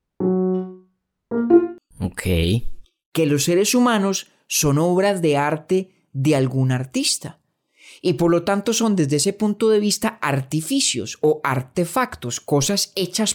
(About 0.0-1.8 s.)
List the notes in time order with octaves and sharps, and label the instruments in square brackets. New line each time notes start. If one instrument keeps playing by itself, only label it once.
[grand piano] F#3
A#3
F4